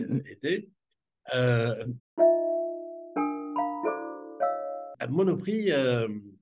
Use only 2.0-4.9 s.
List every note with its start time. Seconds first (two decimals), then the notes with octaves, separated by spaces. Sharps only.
2.18 D#4 F4 D#5 E5
3.16 D4 A#4 G5 G#5 D#6
3.56 F5 A#5 B5
3.83 E4 F#4 A4 C5 D5 D6
4.40 C#5 D#5 F5 E6